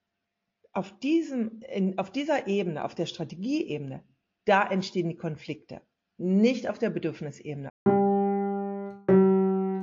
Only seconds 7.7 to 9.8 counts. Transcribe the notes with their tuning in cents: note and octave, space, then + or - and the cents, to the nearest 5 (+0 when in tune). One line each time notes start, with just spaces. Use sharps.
G3 +25
G3 -45